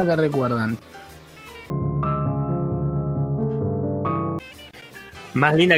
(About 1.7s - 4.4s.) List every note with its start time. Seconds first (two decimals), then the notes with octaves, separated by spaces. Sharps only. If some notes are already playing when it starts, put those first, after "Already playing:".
Already playing: D2 C#3 F3 G#3 C6
1.81 D2
2.03 G#3 D6 E6
2.26 C#3
2.48 F3
2.71 D2
2.93 G#3
3.15 C#3
3.38 A3
3.61 G2
3.83 D4
4.05 E3 C#6 D#6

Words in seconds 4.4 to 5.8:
Más linda